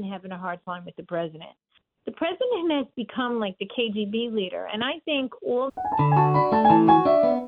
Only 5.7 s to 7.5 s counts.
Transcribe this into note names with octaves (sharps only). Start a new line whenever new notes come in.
F#5
G#5
A5
D3 B5
G#5
F#4 A5
D4 B5
A3 A5
G#5
E3 A5
F#4 G#5
D4 E5
B3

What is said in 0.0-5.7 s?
having a hard time with the president. The president has become like the KGB leader, and I think all